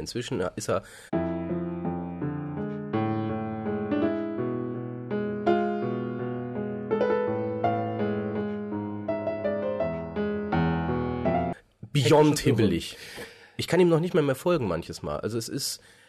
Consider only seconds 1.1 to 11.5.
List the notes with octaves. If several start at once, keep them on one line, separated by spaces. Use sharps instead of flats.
F2 E4
F3
F2
D3
G#3
A2
A2
G#3
D4
G#3 E4
B2
B2
G#3
G#3 F4
B2
B2
G#3
G#3 A4
B4
A4
A2
A2 F5
G#3
G#3
G#2
G#2 E5
E5
G#3 D5
C5
E2 E5
G#3
E2
B2
F2 E5
F5